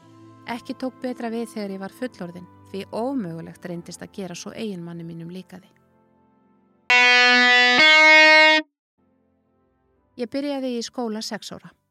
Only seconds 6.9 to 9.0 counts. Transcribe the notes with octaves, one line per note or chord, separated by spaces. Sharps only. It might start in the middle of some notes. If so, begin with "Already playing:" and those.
Already playing: B3
D#4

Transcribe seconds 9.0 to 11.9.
Ég byrjaði í skóla sex óra.